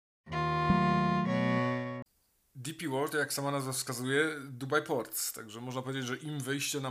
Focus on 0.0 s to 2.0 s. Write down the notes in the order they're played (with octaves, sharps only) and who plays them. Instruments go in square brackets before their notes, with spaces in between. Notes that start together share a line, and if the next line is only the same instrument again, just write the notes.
[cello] D#2 F4
[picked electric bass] F#3 A3
[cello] B2 C#5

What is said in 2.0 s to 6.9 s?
DP World, jak sama nazwa wskazuje, Dubai Ports, także można powiedzieć, że im wyjście na